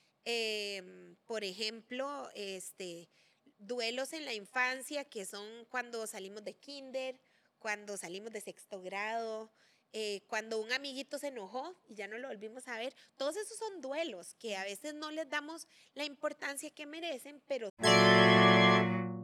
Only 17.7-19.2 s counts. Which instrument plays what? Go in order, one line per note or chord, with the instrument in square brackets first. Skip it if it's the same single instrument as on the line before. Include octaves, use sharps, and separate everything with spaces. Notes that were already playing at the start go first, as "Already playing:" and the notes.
[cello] A#2 F#3 [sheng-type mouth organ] F#4 A4 E5 [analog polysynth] D5 C6 G#6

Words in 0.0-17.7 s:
Em, por ejemplo, este, duelos en la infancia que son cuando salimos de kinder, cuando salimos de sexto grado, eh, cuando un amiguito se enojó y ya no lo volvimos a ver. Todos esos son duelos que a veces no les damos la importancia que merecen, pero